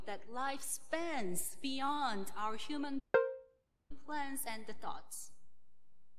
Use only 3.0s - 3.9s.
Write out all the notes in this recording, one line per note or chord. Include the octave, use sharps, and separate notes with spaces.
A#4 C5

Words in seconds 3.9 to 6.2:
plans and thoughts.